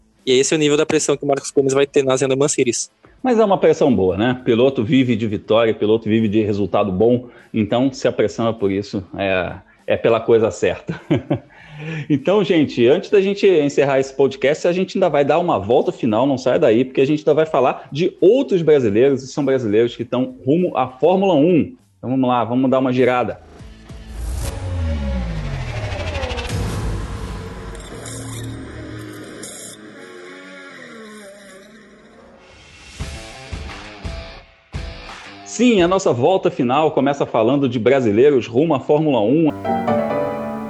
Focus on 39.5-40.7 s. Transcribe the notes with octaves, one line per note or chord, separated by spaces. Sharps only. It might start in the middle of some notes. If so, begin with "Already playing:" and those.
Already playing: G2
F#3 A#3 E5 G5
D2 D5 F#5
C#5 E5
C#3 B4 D5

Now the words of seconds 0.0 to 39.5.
E esse é o nível da pressão que o Marcos Gomes vai ter na Zenda Manciris. Mas é uma pressão boa, né? Piloto vive de vitória, piloto vive de resultado bom, então se a pressão é por isso, é, é pela coisa certa. então, gente, antes da gente encerrar esse podcast, a gente ainda vai dar uma volta final, não sai daí, porque a gente ainda vai falar de outros brasileiros, e são brasileiros que estão rumo à Fórmula 1. Então vamos lá, vamos dar uma girada. Sim, a nossa volta final começa falando de brasileiros rumo à Fórmula 1.